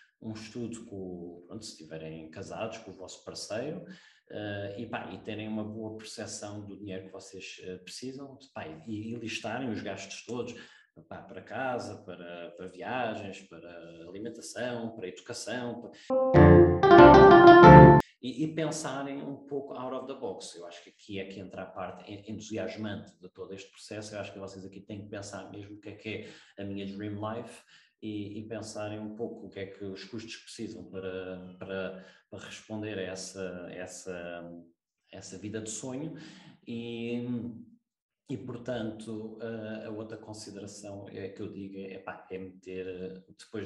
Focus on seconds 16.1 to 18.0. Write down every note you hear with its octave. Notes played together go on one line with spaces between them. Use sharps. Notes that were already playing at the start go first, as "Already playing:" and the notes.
Already playing: C4
F2 D3 F3
G4
F4
C2 C3 G3 D4
G4
F4
F4
D2 C3 F3 A4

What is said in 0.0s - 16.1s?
um estudo com, pronto, se estiverem casados com o vosso parceiro uh, e, pá, e terem uma boa percepção do dinheiro que vocês precisam pá, e, e listarem os gastos todos para casa, para, para viagens, para alimentação, para educação, para,